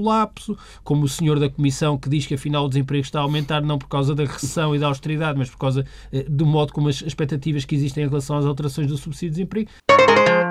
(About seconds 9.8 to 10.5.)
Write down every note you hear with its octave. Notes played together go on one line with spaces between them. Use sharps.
G#2 C#5
C5
G#3 A#4
C5
F3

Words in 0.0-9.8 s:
lapso, como o senhor da Comissão que diz que afinal o desemprego está a aumentar não por causa da recessão e da austeridade, mas por causa eh, do modo como as expectativas que existem em relação às alterações do subsídio de desemprego.